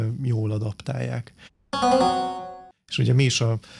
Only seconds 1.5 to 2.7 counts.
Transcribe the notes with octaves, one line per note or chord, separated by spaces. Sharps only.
C#4
B3
C4
F#3